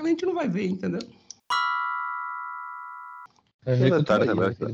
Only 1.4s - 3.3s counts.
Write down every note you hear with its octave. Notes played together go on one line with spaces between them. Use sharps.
B5 C#6 D6 E6 F6 B6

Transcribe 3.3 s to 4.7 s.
É, é detalhe, né,